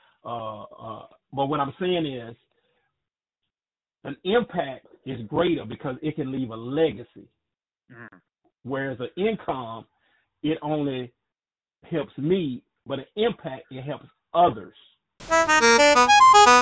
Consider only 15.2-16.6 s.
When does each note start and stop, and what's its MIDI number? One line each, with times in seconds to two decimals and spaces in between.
15.31 15.42 64
15.48 15.61 63
15.61 15.75 58
15.79 15.91 62
15.96 16.03 59
16.09 16.19 80
16.20 16.33 84
16.34 16.45 68
16.46 16.59 59